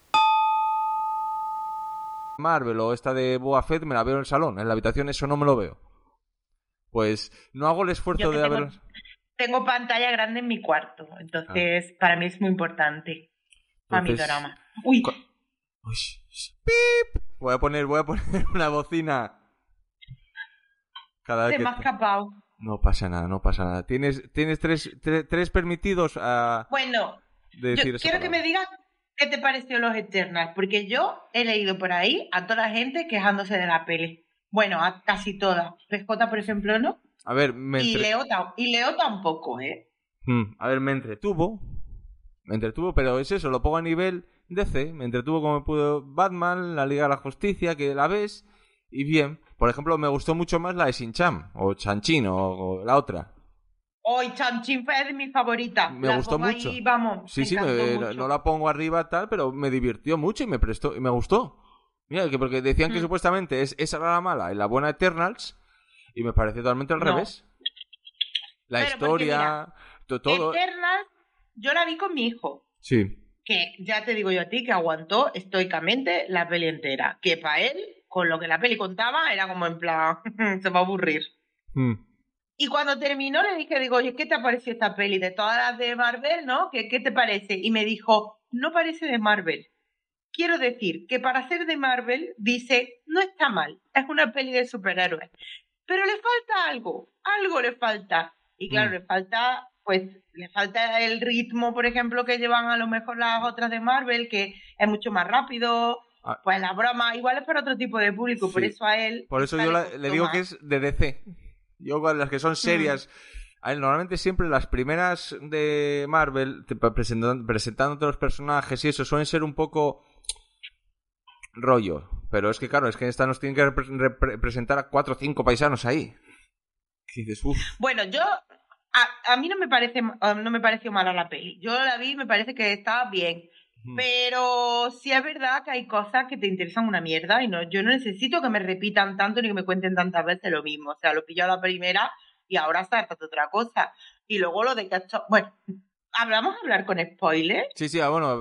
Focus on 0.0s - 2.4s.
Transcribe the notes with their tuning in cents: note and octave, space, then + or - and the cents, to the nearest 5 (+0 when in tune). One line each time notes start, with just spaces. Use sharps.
A5 -10 D#6 +0